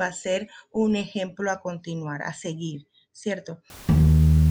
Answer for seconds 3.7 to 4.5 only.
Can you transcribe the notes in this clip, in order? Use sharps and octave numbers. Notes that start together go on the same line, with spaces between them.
D#2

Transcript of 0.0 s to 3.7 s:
va a ser un ejemplo a continuar, a seguir, ¿cierto?